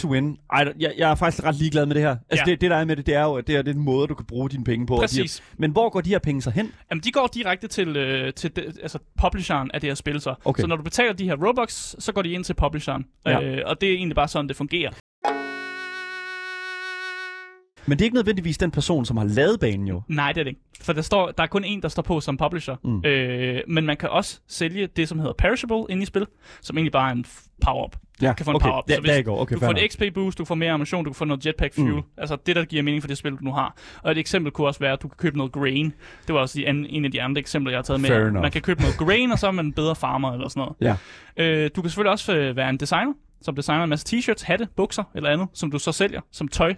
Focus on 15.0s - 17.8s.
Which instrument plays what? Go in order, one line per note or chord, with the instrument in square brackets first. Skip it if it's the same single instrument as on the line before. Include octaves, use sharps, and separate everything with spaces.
[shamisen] C#3 A3 G#5 [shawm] F#4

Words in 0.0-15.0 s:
to win. Ej, jeg, jeg er faktisk ret ligeglad med det her. Altså, Ja. det, det der er med det, det er jo, det er den måde, du kan bruge dine penge på. de her- Præcis. Men hvor går de her penge så hen? Jamen, de går direkte til, øh, til de, altså publisheren af det her spil så. Okay. Så når du betaler de her Robux, så går de ind til publisheren. Ja. Øh, og det er egentlig bare sådan, det fungerer.